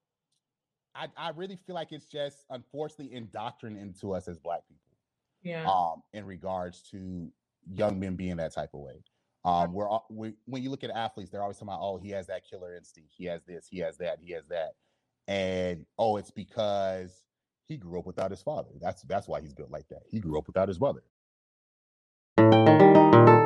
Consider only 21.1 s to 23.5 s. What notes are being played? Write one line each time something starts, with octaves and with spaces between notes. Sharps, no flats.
A2
G5
D#3
G3
D#4
A#2
A4